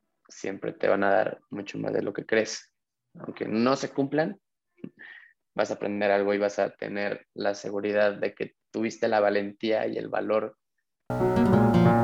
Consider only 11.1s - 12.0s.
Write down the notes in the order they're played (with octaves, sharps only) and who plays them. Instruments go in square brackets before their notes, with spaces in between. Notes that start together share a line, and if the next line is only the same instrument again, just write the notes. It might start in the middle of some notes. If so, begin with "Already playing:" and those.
Already playing: [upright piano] B1
F#3
[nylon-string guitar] A#3
G3
[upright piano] A#2 [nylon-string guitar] G#3
[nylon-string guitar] F3
[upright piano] A#2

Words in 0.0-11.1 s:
siempre te van a dar mucho más de lo que crees. Aunque no se cumplan, vas a aprender algo y vas a tener la seguridad de que tuviste la valentía y el valor